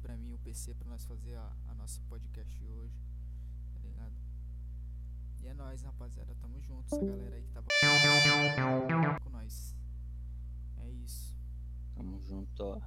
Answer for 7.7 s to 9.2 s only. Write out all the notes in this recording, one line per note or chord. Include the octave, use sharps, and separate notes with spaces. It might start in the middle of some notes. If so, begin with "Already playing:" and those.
Already playing: D5
D3
D3
D3
C3
E3
D3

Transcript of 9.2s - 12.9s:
com nós. É isso. Tamo junto.